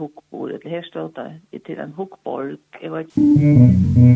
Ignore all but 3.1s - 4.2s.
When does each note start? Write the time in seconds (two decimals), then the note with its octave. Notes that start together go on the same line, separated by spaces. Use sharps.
3.17 D4
3.36 D3
3.55 B2
3.67 F#2
3.82 F#1
3.96 B2